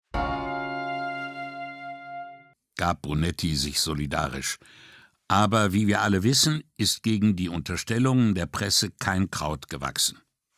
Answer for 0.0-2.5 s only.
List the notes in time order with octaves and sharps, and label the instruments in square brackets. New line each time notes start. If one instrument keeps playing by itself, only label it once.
[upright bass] C#3 [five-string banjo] F#3 G#3 F4 [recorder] F5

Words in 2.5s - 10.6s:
gab Brunetti sich solidarisch. Aber wie wir alle wissen, ist gegen die Unterstellungen der Presse kein Kraut gewachsen.